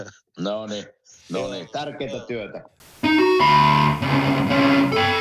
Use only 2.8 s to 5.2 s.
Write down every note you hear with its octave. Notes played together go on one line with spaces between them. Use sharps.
D#4
F#4
D2 B5
C2 C#3
C2 C#4
A4 G5